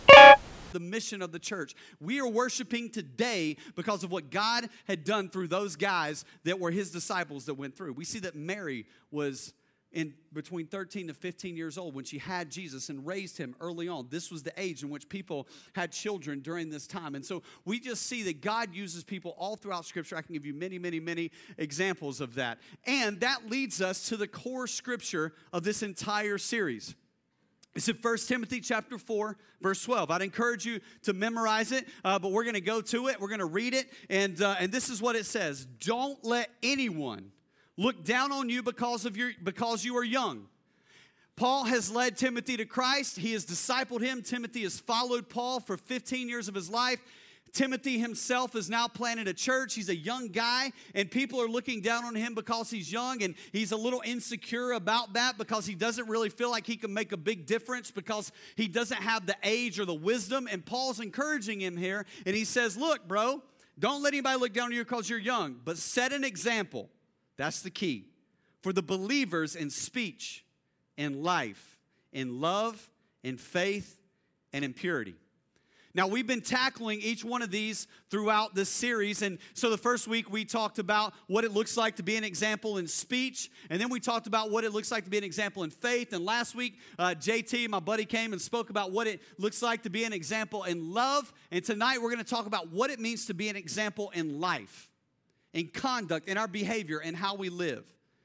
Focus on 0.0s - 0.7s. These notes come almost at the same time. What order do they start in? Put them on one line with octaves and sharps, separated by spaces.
C#5 D5 G#5